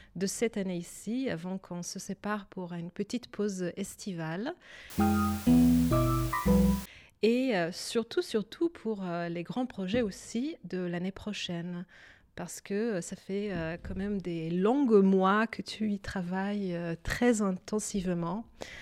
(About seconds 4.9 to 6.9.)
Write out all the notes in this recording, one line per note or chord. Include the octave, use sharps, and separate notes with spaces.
F2 G#3 E4 G5 D#6 F6
C#2 E3 B3
G1 B2 E4 D#5 D6 E6
B5 C6 D6 D#6 A#6 B6
C2 F3 G3 B4 B5